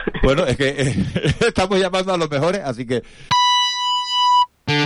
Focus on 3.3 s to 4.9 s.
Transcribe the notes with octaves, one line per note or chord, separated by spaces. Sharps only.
B5
D3